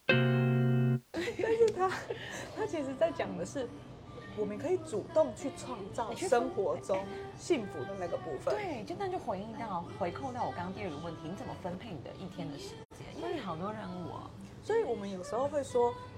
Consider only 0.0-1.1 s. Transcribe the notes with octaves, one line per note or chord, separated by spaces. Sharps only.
C3 A#3 F#4 C5